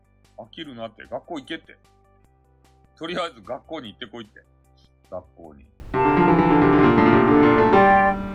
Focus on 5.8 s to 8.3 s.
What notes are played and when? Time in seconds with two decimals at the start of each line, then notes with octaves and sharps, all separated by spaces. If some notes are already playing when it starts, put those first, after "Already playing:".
5.94 C3 A#4 F5 A5
6.05 D3
6.17 F3
6.28 E3
6.39 E3 A#4 F5 A5
6.50 D3
6.62 C3
6.72 D3
6.79 C3
6.83 A#2 D4 F4 A4
6.98 A2
7.06 A#2
7.13 C3
7.27 D3 D4 F4 A4
7.43 A#2
7.58 A3
7.73 G3 G4 D5 G5 C6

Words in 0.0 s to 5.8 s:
飽きるなって。学校行けって。とりあえず学校に行ってこいって。学校に。